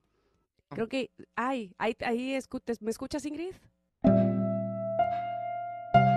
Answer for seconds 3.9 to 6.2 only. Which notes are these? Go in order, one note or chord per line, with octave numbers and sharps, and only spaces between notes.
A#2 G3 C4 E5
F5
C3 G3 F5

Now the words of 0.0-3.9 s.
Creo que, ay, ahí, ahí ¿me escuchas, Ingrid?